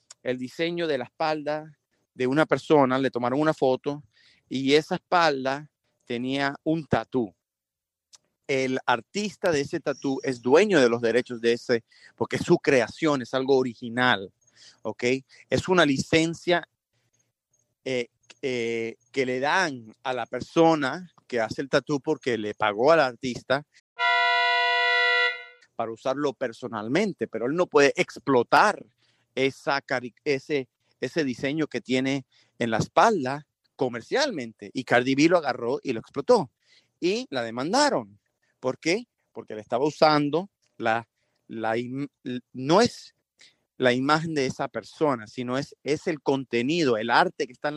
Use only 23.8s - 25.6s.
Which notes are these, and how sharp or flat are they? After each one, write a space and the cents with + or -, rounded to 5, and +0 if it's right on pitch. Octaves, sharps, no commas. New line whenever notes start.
B4 -15 F5 -10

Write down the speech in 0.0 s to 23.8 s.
el diseño de la espalda de una persona, le tomaron una foto y esa espalda tenía un tatú el artista de ese tatú es dueño de los derechos de ese, porque es su creación, es algo original, ¿ok? Es una licencia eh, eh, que le dan a la persona que hace el tatú porque le pagó al artista